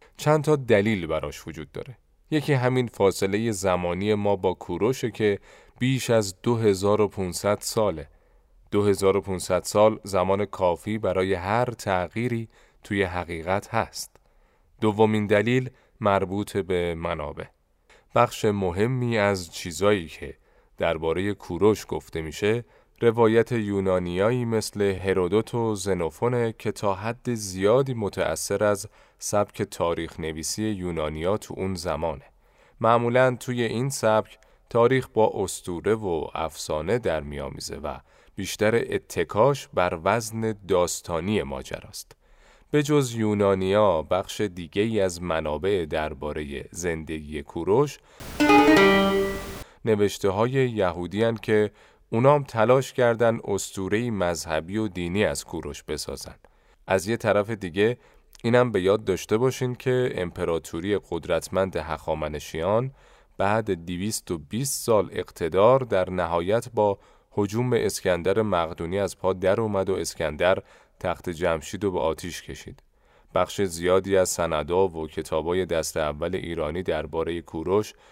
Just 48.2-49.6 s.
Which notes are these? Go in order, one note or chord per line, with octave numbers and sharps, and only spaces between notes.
D4
G#4
A4
D#4
G3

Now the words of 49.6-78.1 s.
نوشته های یهودیان که اونام تلاش کردن استورهی مذهبی و دینی از کوروش بسازن. از یه طرف دیگه اینم به یاد داشته باشین که امپراتوری قدرتمند هخامنشیان بعد 220 سال اقتدار در نهایت با حجوم اسکندر مقدونی از پا در اومد و اسکندر تخت جمشید و به آتیش کشید. بخش زیادی از سندا و کتابای دست اول ایرانی درباره کوروش